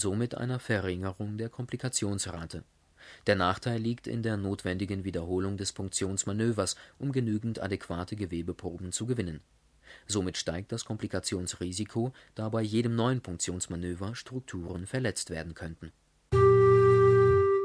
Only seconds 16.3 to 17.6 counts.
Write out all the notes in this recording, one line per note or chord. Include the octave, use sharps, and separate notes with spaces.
F#2 A#2 G4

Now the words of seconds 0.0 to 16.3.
somit einer Verringerung der Komplikationsrate Der Nachteil liegt in der notwendigen Wiederholung des Punktionsmanövers, um genügend adäquate Gewebeproben zu gewinnen. Somit steigt das Komplikationsrisiko, da bei jedem neuen Punktionsmanöver Strukturen verletzt werden könnten.